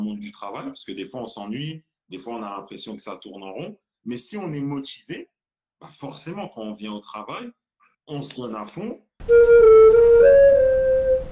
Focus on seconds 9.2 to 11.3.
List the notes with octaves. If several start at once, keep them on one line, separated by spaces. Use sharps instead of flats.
A#4
A#4
A4
A#4
C#5
C5